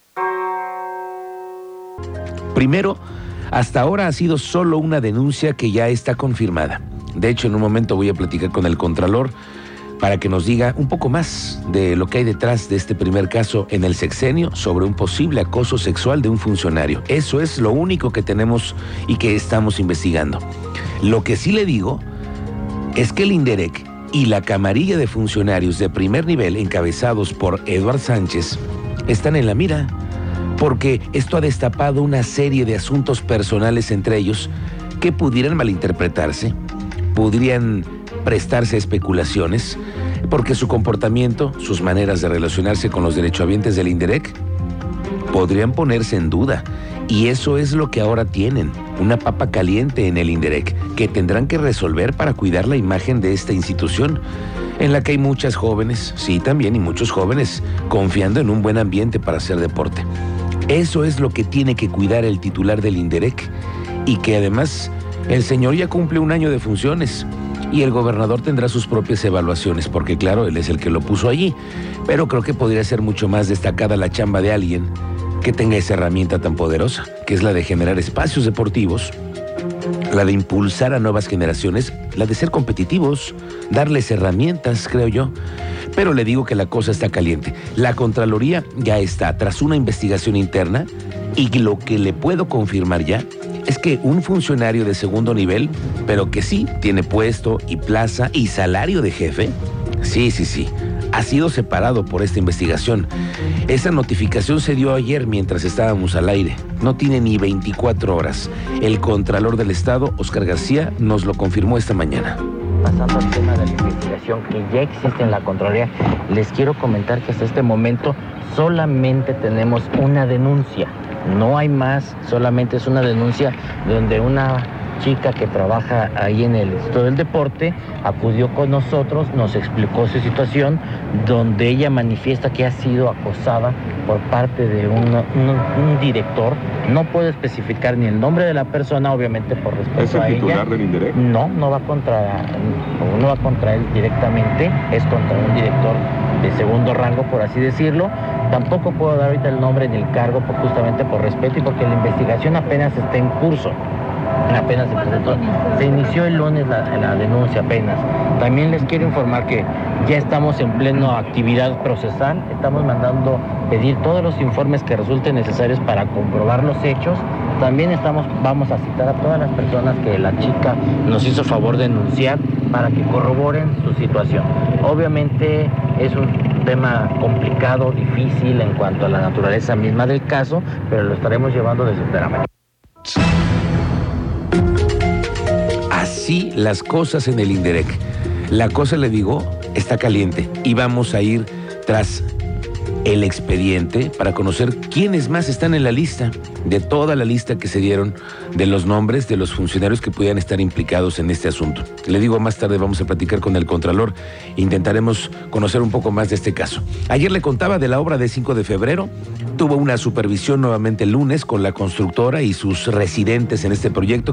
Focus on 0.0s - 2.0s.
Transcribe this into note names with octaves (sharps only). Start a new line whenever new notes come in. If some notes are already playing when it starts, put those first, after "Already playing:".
F#3 C5